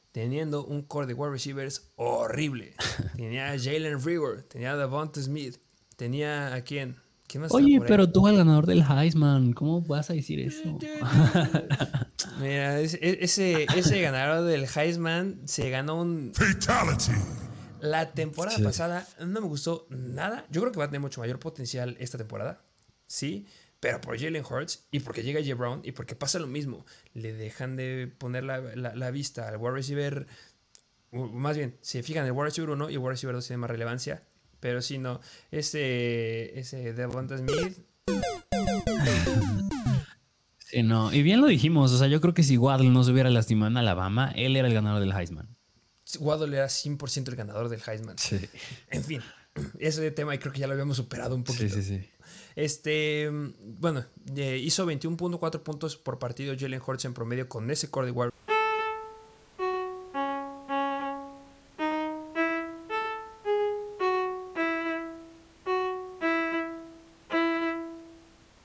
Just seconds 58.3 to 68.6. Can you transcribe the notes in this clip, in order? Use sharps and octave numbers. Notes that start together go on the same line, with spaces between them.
A4
F#4
C#4
C#4
D#4
E4
A4
G#4
F#4
E4
F#4
E4
E4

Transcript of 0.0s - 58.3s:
teniendo un core de wide receivers horrible. tenía a Jalen Rigor, tenía a Devonta Smith, tenía a quién. Oye, pero tú el ganador del Heisman, ¿cómo vas a decir eso? Mira, ese, ese ganador del Heisman se ganó un. Fatality. La temporada pasada no me gustó nada. Yo creo que va a tener mucho mayor potencial esta temporada. Sí, pero por Jalen Hurts y porque llega J. Brown y porque pasa lo mismo. Le dejan de poner la, vista al wide receiver. Más bien, se fijan en el wide receiver 1 y el wide receiver 2 tiene más relevancia. Pero si no, ese, ese Devonta Smith. Sí, no. Y bien lo dijimos. O sea, yo creo que si Waddle no se hubiera lastimado en Alabama, él era el ganador del Heisman. Waddle era 100% el ganador del Heisman. Sí. En fin, ese tema creo que ya lo habíamos superado un poquito. Sí, sí, sí. Este, bueno, eh, hizo 21.4 puntos por partido Jalen Hurts en promedio con ese core de wide